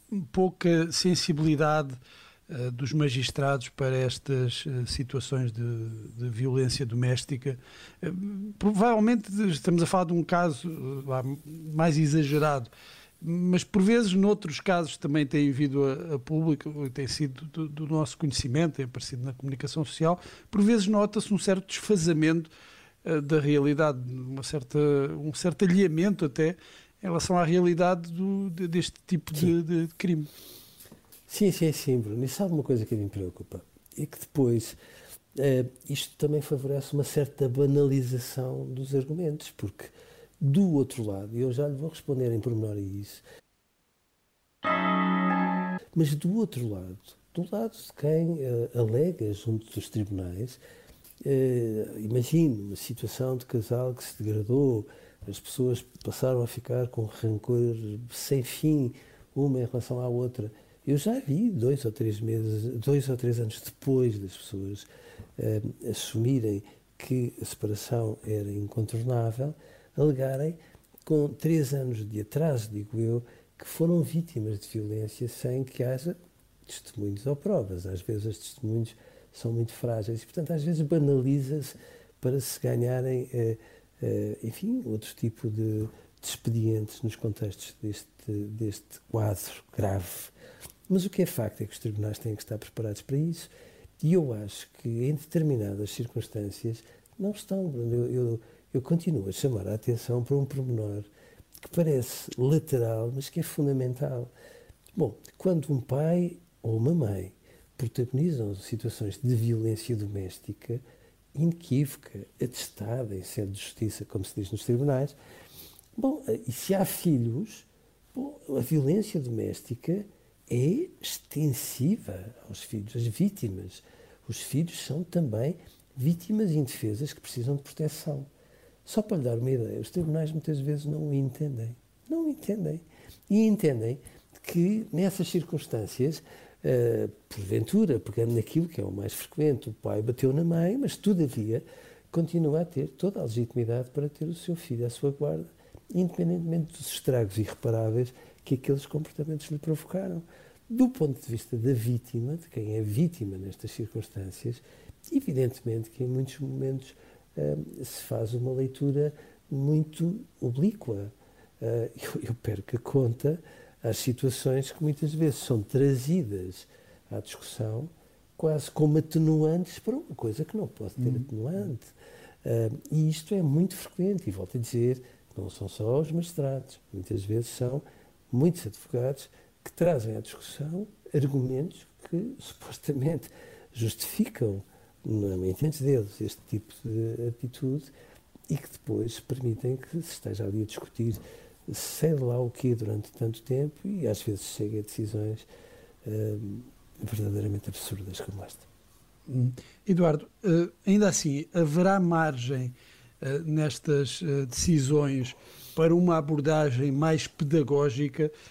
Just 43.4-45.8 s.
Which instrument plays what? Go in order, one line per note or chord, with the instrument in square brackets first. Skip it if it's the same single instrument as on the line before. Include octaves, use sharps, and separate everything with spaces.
[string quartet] F#3 [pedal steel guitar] C#4 D#4 A4 [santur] D#5 E5 B5
[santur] G#5 A5